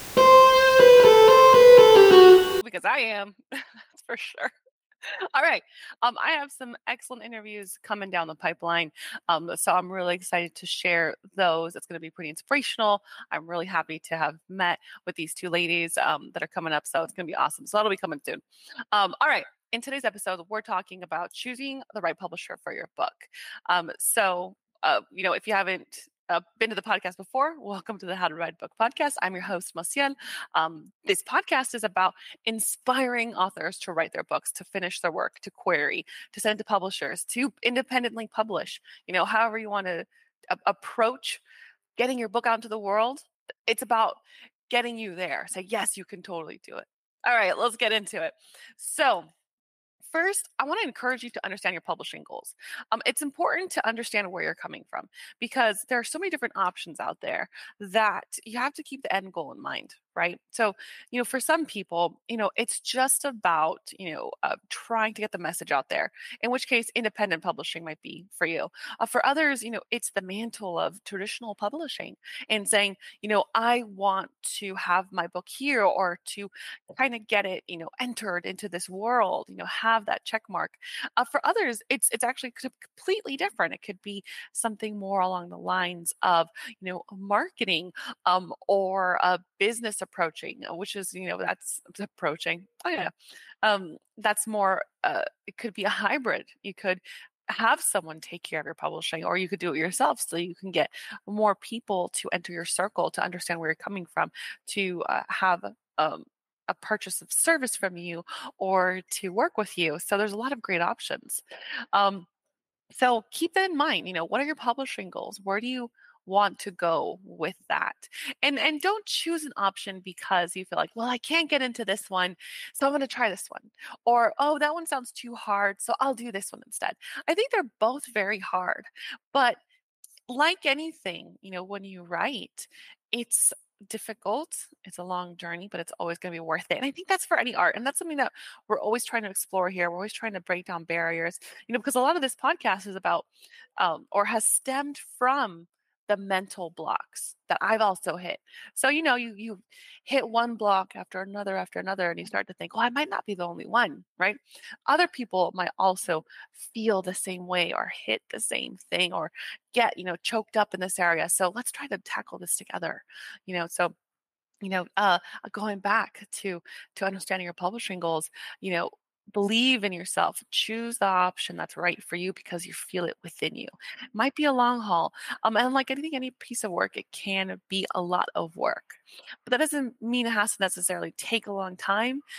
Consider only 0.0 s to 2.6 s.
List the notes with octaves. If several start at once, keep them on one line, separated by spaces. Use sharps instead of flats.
C5
B4
B4
A4
C5
B4
A4
G4
F#4